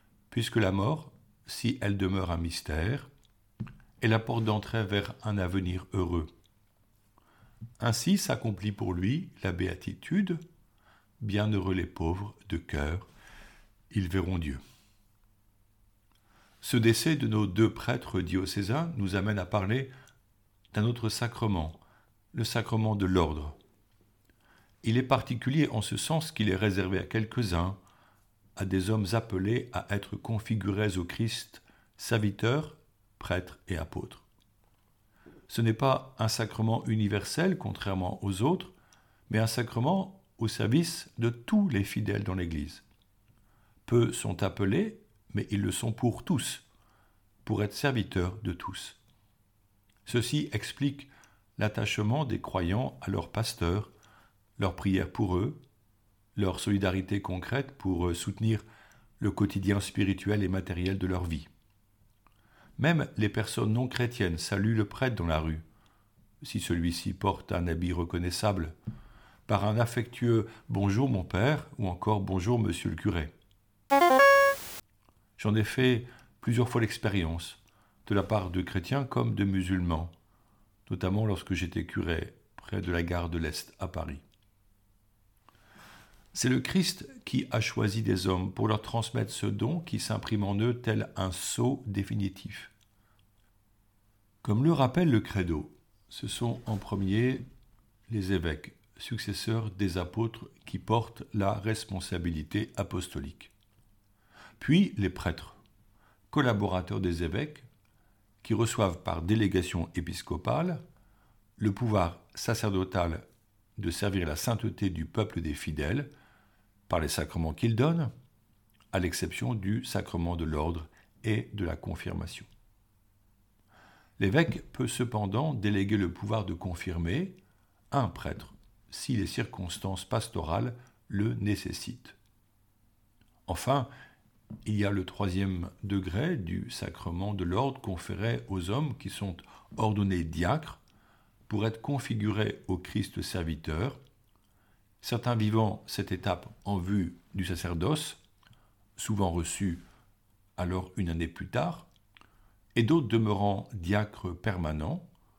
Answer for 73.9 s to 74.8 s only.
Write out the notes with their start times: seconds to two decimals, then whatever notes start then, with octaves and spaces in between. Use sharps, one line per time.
73.92 C#4
74.01 F4
74.10 C4
74.19 C#5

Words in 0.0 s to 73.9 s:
puisque la mort, si elle demeure un mystère, est la porte d'entrée vers un avenir heureux. Ainsi s'accomplit pour lui la béatitude, bienheureux les pauvres de cœur, ils verront Dieu. Ce décès de nos deux prêtres diocésains nous amène à parler d'un autre sacrement, le sacrement de l'ordre. Il est particulier en ce sens qu'il est réservé à quelques-uns, à des hommes appelés à être configurés au Christ, serviteurs, prêtres et apôtres. Ce n'est pas un sacrement universel, contrairement aux autres, mais un sacrement au service de tous les fidèles dans l'Église. Peu sont appelés, mais ils le sont pour tous, pour être serviteurs de tous. Ceci explique l'attachement des croyants à leurs pasteurs, leur prière pour eux, leur solidarité concrète pour soutenir le quotidien spirituel et matériel de leur vie. Même les personnes non chrétiennes saluent le prêtre dans la rue, si celui-ci porte un habit reconnaissable, par un affectueux Bonjour mon père ou encore Bonjour monsieur le curé.